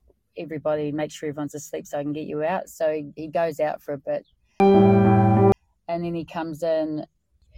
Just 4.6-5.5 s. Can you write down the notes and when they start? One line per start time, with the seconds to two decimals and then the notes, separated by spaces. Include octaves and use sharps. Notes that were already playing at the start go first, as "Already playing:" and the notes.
Already playing: G3 G5
4.74 A2
5.05 A2
5.37 G3